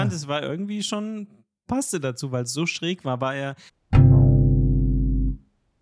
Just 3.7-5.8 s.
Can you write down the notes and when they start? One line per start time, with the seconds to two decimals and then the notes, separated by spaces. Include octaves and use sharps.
3.93 G1 C3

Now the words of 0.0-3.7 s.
fand, es war irgendwie schon, passte dazu, weil es so schräg war. war er,